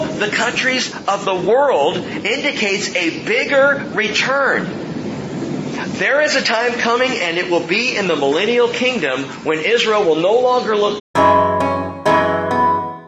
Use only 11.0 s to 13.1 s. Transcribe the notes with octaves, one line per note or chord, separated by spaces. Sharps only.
F#2 E3 G#3 E4
C#4
F#2 E3 G#3 B3
B3